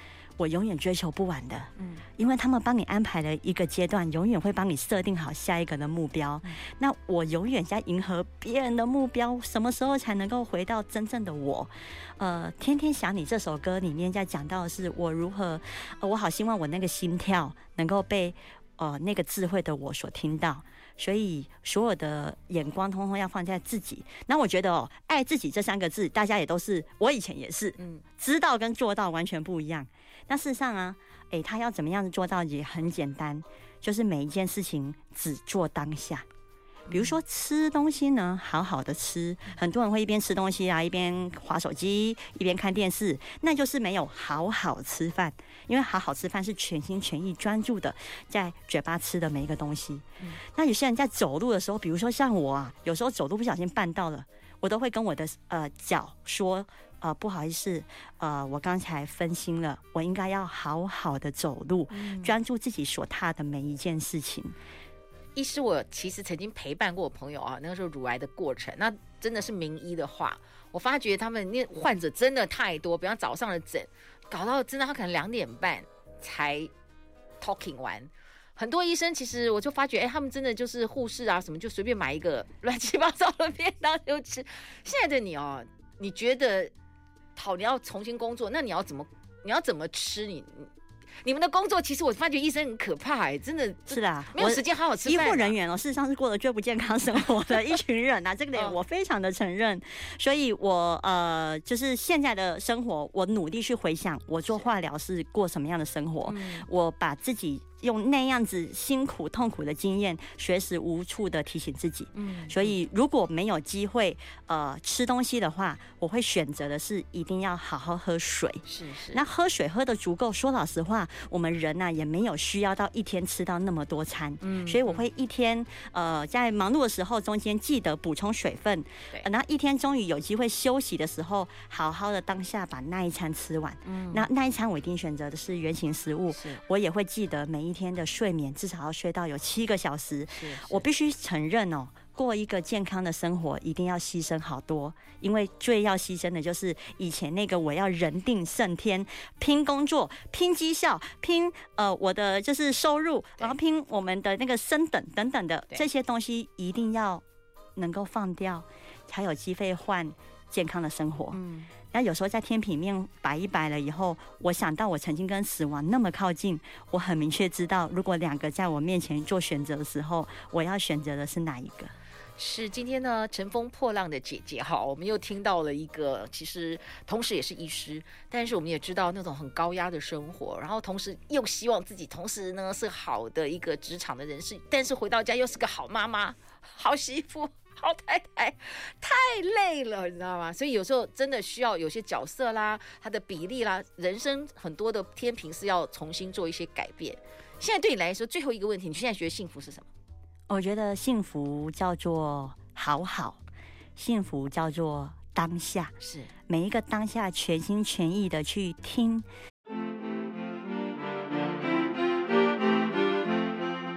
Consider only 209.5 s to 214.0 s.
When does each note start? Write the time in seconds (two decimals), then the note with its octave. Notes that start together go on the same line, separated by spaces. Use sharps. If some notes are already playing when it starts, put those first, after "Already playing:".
209.67 F3 A3 C4 A4
209.99 E3 A3 C4 G4
210.32 F3 A3 C4 F4
210.64 G3 A#3 D4
210.97 D3 G3 A#3 D4 E4
211.29 D3 F3 A#3 D4
211.62 F3 A3 C4 E4
211.95 F3 C4 F4
212.27 F3 A#3 D4 G4
212.60 E3 A3 C4 G4
212.92 G3 D4 F4
213.25 F3 A3 C4
213.58 F3 C4